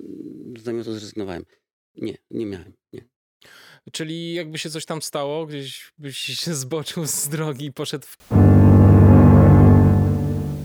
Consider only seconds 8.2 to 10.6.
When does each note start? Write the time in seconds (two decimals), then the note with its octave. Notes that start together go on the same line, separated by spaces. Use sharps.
8.31 G1 D#2 D3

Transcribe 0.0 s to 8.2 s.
z namiotu zrezygnowałem. Nie, nie miałem, nie. Czyli jakby się coś tam stało, gdzieś byś się zboczył z drogi i poszedł w